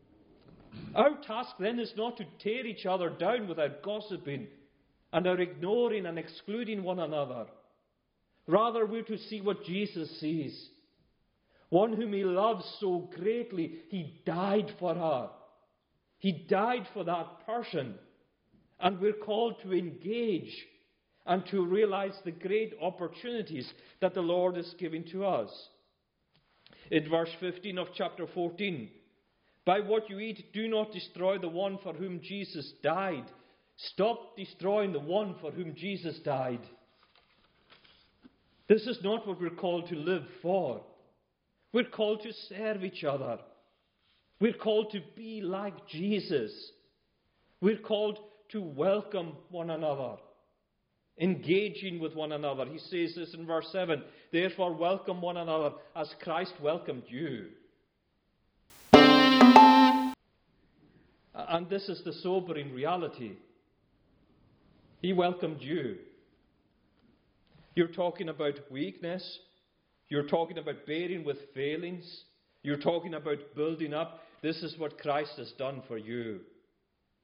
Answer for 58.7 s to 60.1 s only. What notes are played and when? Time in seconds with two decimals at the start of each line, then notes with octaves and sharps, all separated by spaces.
58.94 D3 C4
59.41 B3
59.56 A5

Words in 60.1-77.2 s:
And this is the sobering reality. He welcomed you. You're talking about weakness. You're talking about bearing with failings. You're talking about building up. This is what Christ has done for you.